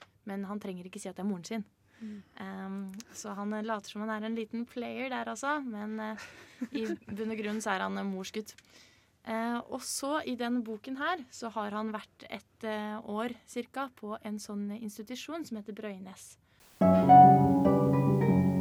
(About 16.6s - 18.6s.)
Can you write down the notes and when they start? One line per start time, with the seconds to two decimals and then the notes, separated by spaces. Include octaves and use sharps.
16.81 F#2 C#5 E5
17.02 C#3
17.09 D5 F#5
17.23 G3
17.44 C#3
17.65 G3 B4 D5
17.86 C#3
17.93 B4
18.07 G3
18.21 A#4
18.28 F#2